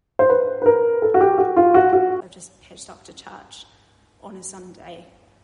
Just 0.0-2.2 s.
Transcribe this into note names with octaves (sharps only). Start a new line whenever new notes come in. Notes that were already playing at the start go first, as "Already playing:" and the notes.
C5
B4
B4
A#4
A4
F#4
G4
F#4
F4
F#4
F#4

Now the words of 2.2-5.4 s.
I've just hitched up to church on a Sunday,